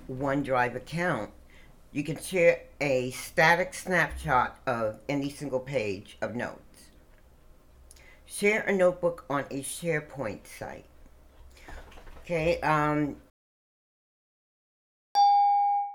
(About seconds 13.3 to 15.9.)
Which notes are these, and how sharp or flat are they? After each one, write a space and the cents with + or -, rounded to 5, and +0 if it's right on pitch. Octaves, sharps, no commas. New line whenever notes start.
G#5 -40